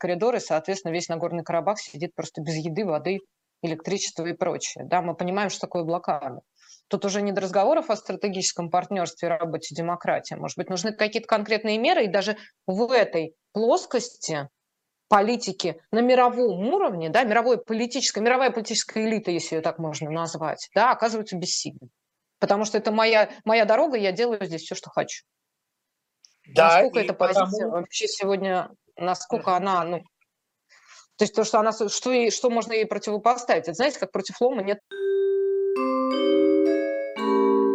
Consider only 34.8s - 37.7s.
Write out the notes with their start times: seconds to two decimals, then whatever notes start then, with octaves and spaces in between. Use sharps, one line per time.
34.91 G4
35.76 C4 C5 D6
36.11 D#4 G4 C#5
36.66 G#4 C#5 E5
37.16 A3 C#4 G4 A#4 B5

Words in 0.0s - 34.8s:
коридоры, соответственно, весь Нагорный Карабах сидит просто без еды, воды, электричества и прочее. Да, мы понимаем, что такое блокада. Тут уже не до разговоров о стратегическом партнерстве и работе демократии. Может быть, нужны какие-то конкретные меры, и даже в этой плоскости политики на мировом уровне, да, мировой политическая, мировая политическая элита, если ее так можно назвать, да, оказываются бессильны. Потому что это моя, моя дорога, я делаю здесь все, что хочу. Да, насколько эта потому... позиция вообще сегодня, насколько она, ну, то есть то, что она, что, что можно ей противопоставить, это знаете, как против лома нет